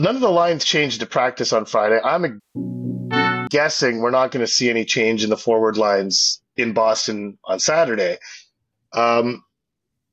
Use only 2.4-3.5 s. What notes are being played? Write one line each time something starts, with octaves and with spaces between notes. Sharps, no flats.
B2 F#3 C#4
B2 F#3 C#4
B2 F#3 C#4 F#4 A4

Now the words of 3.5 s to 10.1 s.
guessing we're not going to see any change in the forward lines in Boston on Saturday. Um,